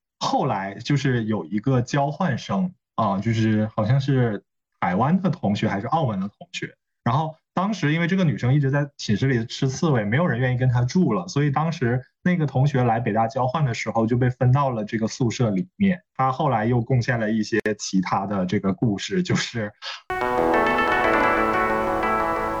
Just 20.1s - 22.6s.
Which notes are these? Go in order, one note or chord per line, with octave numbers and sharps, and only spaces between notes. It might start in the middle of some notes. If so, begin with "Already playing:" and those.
Already playing: F#4
B2
E2
A3 A4
A4
E2
A4
B2 F#4
A2 E4
D4
E3 E4
A2
A3 F#4
A2
E3
A2 E4
E3
A2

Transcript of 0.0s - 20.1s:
后来就是有一个交换生啊，就是好像是台湾的同学还是澳门的同学，然后当时因为这个女生一直在寝室里吃刺猬，没有人愿意跟她住了，所以当时那个同学来北大交换的时候就被分到了这个宿舍里面。他后来又贡献了一些其他的这个故事，就是